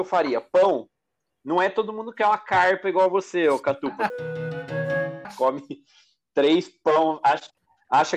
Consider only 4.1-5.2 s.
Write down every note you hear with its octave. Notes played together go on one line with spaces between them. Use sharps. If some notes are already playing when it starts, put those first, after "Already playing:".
Already playing: B4
B2 D#3
B2 D#3
C#3
B2 D#3 C#5
C#5
C#3 E3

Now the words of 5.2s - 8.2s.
que come três pão, acha, acha